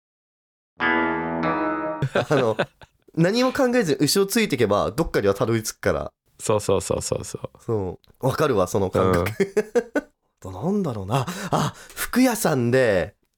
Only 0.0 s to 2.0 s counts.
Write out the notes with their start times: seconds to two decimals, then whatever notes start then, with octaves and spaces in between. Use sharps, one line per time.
0.80 E2 B2 A#3 B3
1.43 C#2 E3 D#4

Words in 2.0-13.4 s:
あの、何も考えずに後ろついていけば、どっかにはたどり着くから、そうそうそうそうそう。そう、わかるわ、その感覚。あとなんだろうな。あ、服屋さんで、